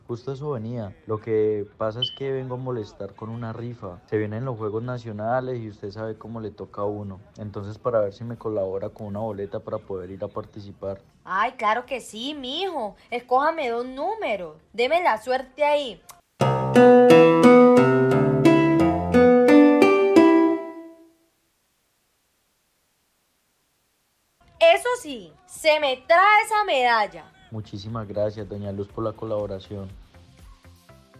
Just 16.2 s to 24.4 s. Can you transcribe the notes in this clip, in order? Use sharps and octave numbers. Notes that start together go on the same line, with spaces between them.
C2
B3
E3
B3
C3
D2
E4
F2
B3
D4
G4
E4